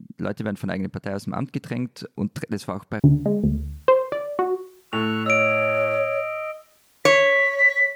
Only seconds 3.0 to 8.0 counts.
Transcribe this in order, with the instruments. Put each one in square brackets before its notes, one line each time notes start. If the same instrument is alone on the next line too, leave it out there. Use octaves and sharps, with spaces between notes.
[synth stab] D2
G#3
D2
C5
D5
F#4
[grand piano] A2 [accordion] C#6 E6 F#6 [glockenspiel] F7
[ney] C#5 [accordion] D#5 [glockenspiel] E6 D7
[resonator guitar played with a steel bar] C#5 [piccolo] B6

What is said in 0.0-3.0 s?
Leute werden von der eigenen Partei aus dem Amt gedrängt und das war auch bei